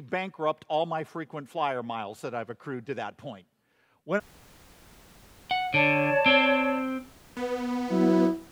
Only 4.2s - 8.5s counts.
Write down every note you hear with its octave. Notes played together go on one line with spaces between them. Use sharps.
F#5
D3 C#5 D5 A5
C4
B3
F#3 E4